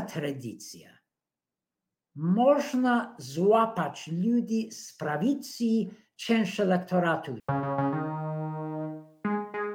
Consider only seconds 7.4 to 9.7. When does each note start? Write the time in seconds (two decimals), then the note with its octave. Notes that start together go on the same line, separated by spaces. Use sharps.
7.48 C#3
7.63 C#3
7.78 C#3
7.92 D#3
9.24 G#3
9.54 G#3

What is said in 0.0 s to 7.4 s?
tradycja można złapać ludzi z prawicy, część elektoratu